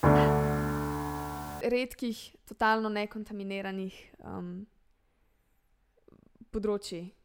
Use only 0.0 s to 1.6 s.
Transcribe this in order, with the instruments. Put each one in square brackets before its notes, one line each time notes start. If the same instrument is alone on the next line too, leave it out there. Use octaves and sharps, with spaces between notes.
[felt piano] D2 D3 A3 D4